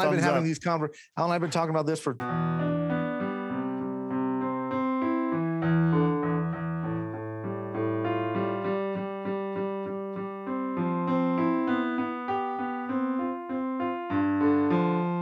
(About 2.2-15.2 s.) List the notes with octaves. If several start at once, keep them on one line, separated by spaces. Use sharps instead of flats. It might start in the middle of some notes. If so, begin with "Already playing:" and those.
Already playing: B2
E2
D4
B3
G3
C3
G3
C3
C4
C4
E4
E3
E2
D3
E2
E2
A2
A2
G3
A2
F4
G3
G3
G3
G3
G3
G3
G3
C4
F3
C4
E4
B3
B3
G4
B3
C4
F4
C4
F4
G2
D3
F3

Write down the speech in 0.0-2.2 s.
I've been having up. these conver- Al and I've been talking about this for